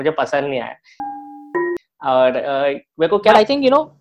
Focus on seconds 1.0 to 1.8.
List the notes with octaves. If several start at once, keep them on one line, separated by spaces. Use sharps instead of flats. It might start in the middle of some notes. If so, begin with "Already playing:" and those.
Already playing: D4
F4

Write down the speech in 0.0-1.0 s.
मुझे पसंद नहीं आया।